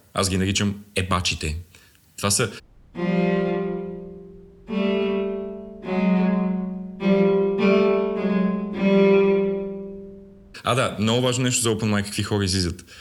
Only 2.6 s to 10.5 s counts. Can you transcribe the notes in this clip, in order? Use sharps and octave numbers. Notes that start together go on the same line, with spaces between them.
F3 G3
G3 A3
F#3 G#3
F3 G3
G3 A3
F#3 G#3
F3 G3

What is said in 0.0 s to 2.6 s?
Аз ги наричам ебачите. Това са...